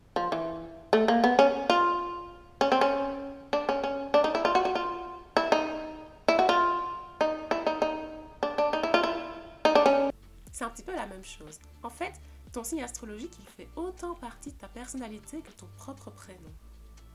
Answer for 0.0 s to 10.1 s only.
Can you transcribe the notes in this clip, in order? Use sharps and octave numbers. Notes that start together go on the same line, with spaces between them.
F3
E3
A3
A#3
B3
C#4
F4
C#4
C4
C#4
D4
C#4
C#4
D4
D#4
E4
F4
F#4
F#4
F4
E4
D#4
E4
F#4
F4
D#4
E4
D#4
D#4
D4
D4
D#4
E4
F4
E4
D#4
D4
C#4